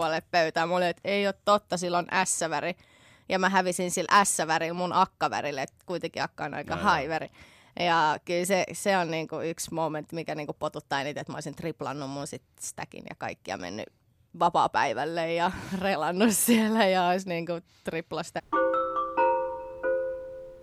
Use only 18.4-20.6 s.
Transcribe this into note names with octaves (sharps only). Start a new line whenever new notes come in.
E4 G4 C5 D6
E6
D6
F4 A4 C5 A#5
F4 A4 C5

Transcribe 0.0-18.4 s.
puolelle pöytään. Mä olin, että ei ole totta, sillä on S-väri ja mä hävisin sillä S-värillä mun akkavärille, että kuitenkin akka on aika no, haiväri. Ja kyllä se, se on niinku yksi momentti, mikä niinku potuttaa eniten, että mä olisin triplannut mun sit stackin ja kaikkia mennyt vapaa-päivälle ja relannut siellä ja olisi niinku tripla